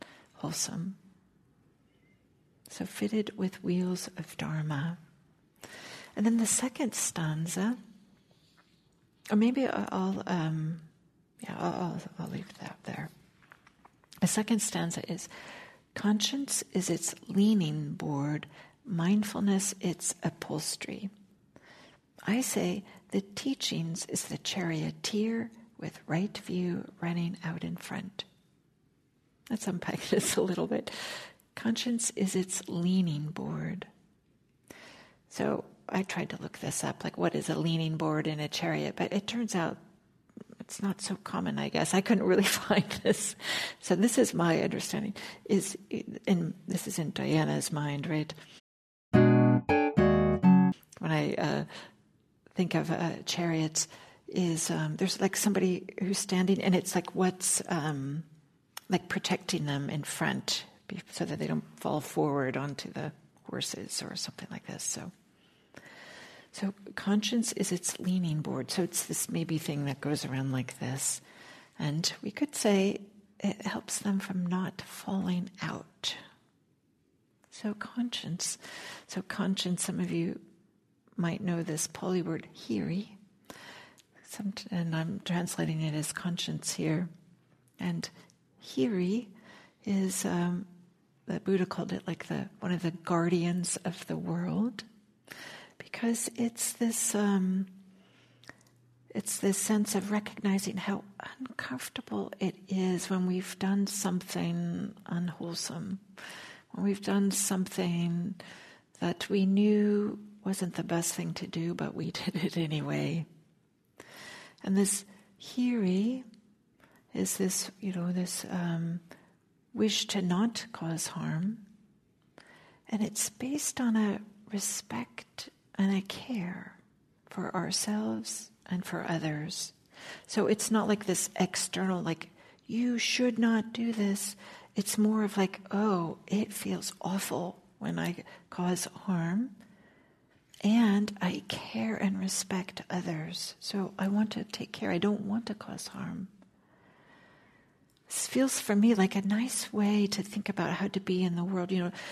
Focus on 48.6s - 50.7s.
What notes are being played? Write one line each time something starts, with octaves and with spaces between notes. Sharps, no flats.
B2 G#3 D4 F#4
D4 A4 C#5 G5 G#5
D#2 G#3 F#4 D5
C#3 F#3 A5